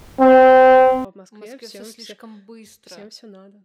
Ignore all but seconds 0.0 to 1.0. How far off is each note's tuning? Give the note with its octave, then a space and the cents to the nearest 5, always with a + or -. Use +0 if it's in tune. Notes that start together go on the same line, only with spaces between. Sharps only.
C4 -20